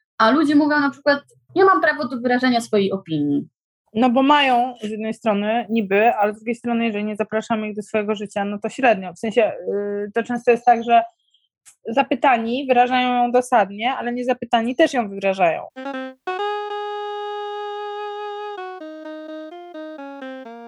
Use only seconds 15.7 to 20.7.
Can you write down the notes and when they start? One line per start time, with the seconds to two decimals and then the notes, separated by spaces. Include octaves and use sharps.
15.77 C4
15.85 C#4
15.94 C4
16.27 F#4
16.39 G#4
16.70 G#4
18.57 F#4
18.80 D#4
19.05 D#4
19.28 D#4
19.51 F4
19.74 D#4
19.98 C#4
20.21 C4
20.45 A#3